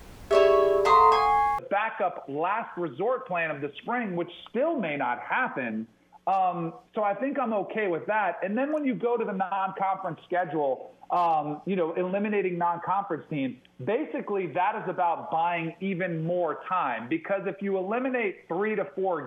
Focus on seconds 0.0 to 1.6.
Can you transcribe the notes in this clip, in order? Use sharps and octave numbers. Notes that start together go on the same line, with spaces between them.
E4 G4 G#4 C#5 D5 E5
A3 F5 F#5 A#5 C6 D#6
G#5 C#6 C7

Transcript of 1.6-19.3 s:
backup last resort plan of the spring, which still may not happen. Um, so I think I'm okay with that. And then when you go to the non-conference schedule, um, you know, eliminating non-conference teams, basically that is about buying even more time because if you eliminate three to four